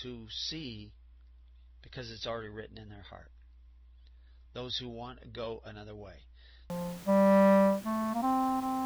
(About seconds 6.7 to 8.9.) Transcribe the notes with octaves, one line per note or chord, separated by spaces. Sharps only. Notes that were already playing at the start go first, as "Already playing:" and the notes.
Already playing: F3
G3
A3
A#3
C4
C4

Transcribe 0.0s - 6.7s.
who see because it's already written in their heart those who want to go another way.